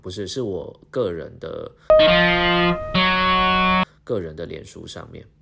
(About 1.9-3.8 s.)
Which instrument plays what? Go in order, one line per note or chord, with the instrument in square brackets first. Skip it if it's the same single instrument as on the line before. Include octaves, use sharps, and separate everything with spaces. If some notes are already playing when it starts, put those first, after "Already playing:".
Already playing: [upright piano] D#5
[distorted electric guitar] D#3
F3
F#3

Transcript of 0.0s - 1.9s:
不是，是我个人的